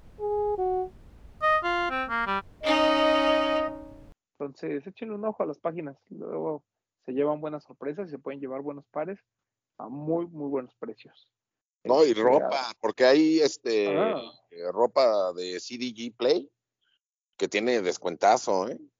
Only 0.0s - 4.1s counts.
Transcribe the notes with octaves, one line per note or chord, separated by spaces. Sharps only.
G#4
F#4
D#5
F4
C4
A#3
G3
C#4 D#4 D#5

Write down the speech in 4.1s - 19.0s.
Entonces, échenle un ojo a las páginas. Luego se llevan buenas sorpresas y se pueden llevar buenos pares a muy, muy buenos precios. No, y ropa, porque hay este ah. eh, ropa de CDG Play que tiene descuentazo, ¿eh?